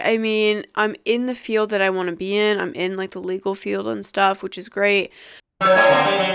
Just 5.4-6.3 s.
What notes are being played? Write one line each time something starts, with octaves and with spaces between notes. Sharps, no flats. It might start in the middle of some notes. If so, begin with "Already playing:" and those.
F#3 C#5
A2 C#5 D#5
D3 A#3 C4
G3
F#3